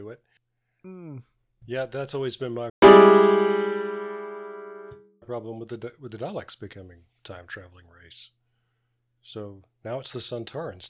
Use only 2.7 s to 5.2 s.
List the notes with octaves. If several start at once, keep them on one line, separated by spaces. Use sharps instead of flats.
G3 G#3 E4 G4 G#4 D5